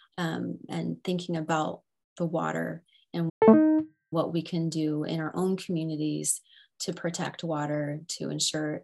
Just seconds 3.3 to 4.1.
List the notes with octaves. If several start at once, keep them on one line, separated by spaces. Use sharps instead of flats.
A4
A3
D#4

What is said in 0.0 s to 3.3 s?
um, and thinking about the water and